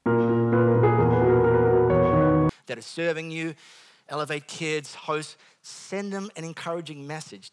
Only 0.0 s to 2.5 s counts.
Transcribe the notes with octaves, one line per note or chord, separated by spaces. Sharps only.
A#2 A#4
A#2
A#2 B4
A#4
A#2
G#4
E2 A#4
B4
B2
A#4
B2 A#4
B4
B2 A#4
E2 C#5
C#5
D#3
B4